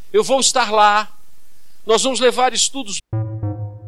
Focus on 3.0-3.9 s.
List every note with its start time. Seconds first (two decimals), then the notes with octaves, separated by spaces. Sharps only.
3.13 A2
3.43 G#2